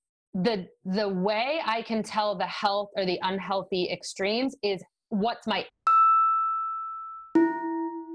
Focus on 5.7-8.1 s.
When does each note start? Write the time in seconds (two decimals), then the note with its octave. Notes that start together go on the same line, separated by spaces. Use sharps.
5.87 E6
7.35 E4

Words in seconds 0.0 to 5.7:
the the way I can tell the health or the unhealthy extremes is what's my